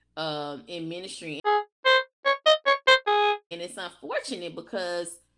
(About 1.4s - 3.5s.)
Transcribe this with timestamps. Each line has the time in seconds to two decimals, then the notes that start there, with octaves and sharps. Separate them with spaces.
1.46 G#4
1.85 C5
2.26 C#5
2.46 D#5
2.67 C#5
2.87 C5
3.07 G#4